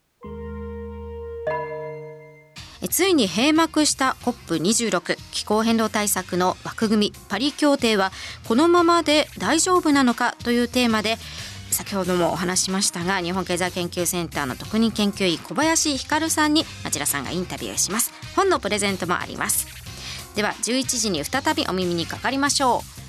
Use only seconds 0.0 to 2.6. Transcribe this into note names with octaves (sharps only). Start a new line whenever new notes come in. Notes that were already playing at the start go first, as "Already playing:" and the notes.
D#2 G#3 A#4 C6
D3 D#5 B5 C7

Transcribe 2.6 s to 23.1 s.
ついに閉幕した COP26 気候変動対策の枠組みパリ協定は このままで大丈夫なのかというテーマで先ほどもお話しましたが日本経済研究センターの特任研究員小林光さんに町田さんがインタビューします。本のプレゼントもあります。では11時に再びお耳にかかりましょ